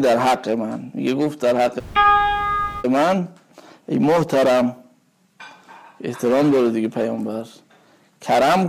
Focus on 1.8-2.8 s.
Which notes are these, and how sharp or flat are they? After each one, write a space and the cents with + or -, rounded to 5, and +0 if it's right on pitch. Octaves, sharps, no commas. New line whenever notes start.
G#4 -20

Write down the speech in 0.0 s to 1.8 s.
در حق من. میگه گفت در حق